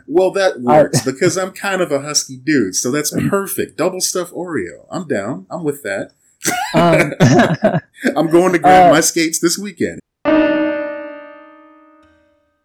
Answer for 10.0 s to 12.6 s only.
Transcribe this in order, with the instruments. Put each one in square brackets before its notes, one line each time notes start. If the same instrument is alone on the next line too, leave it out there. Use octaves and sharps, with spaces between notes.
[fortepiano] D4 D#4